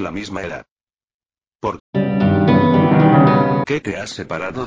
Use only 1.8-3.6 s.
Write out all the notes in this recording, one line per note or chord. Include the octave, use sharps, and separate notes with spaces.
C#3 G3
B2
C#3
G2 B2 D#3
C#3 E3 B3
D#3 G3
E3
B2 D#3
G3
C#3
B2
C#3 B3